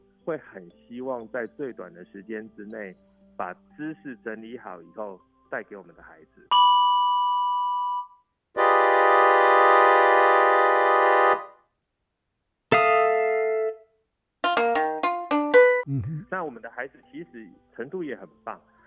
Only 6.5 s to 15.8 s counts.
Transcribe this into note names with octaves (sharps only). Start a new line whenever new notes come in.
B5 D6 F#7
F4 G4 G#4 B4 D5 D#5
A4 E5 F5 D#6
F4
A#3
D#3
F4
D4
B4